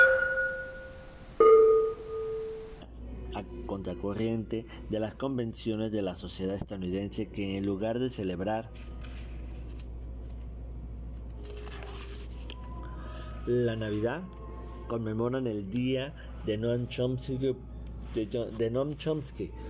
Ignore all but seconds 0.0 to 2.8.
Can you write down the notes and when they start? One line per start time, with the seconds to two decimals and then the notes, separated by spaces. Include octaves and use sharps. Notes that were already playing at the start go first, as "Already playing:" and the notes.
Already playing: C5
1.40 A4